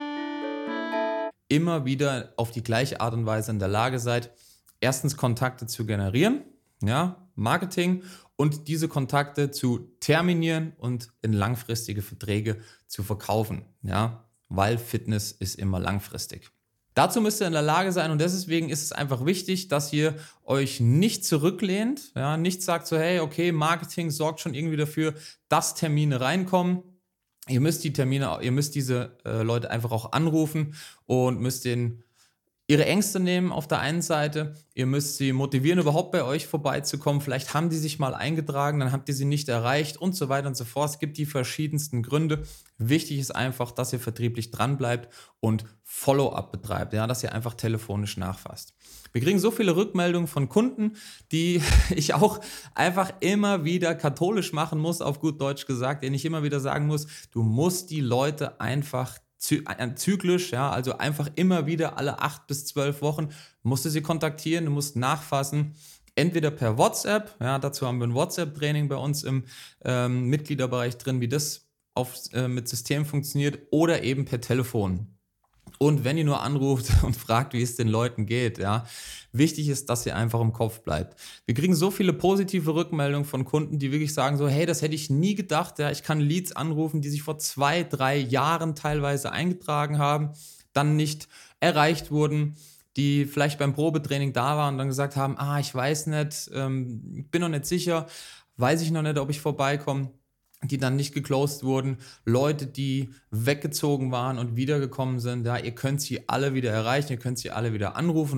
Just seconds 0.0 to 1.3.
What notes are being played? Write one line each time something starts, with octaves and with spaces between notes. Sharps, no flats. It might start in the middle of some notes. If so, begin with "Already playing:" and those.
Already playing: D4
E4
A4 C#5
A#3 E4
D4 A4 E5 A5